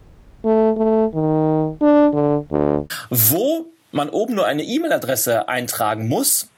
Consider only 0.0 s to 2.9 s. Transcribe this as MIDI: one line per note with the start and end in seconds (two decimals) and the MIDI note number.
0.45 0.71 57
0.77 1.05 57
1.14 1.70 51
1.81 2.08 62
2.14 2.36 50
2.51 2.76 38